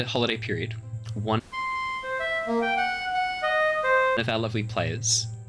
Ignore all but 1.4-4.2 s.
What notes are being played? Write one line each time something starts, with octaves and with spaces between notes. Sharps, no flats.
C6
C5
E5
A#3
G5
F#5
F#5
D#5
C5